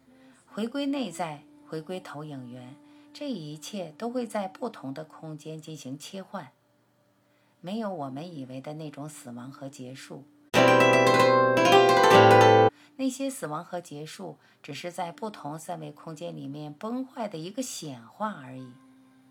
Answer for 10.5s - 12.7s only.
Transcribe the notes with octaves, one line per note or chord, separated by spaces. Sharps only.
B2 G3 C4 E4
G5
E5
E5
C5
B4
C5
E4
F4
G4
C5
B4
A4
A2 G3 C4 G4
B4
A4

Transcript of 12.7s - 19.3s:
那些死亡和结束只是在不同三维空间里面崩坏的一个显化而已。